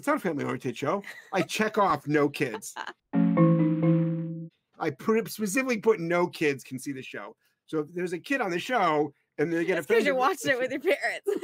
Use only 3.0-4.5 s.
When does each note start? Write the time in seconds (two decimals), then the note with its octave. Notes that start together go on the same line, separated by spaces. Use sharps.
3.13 F3 A3 C#4
3.37 E3 E4
3.59 D#4
3.83 E3 E4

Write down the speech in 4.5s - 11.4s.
I put specifically put no kids can see the show. So if there's a kid on the show and they get That's because you're watching it with your parents.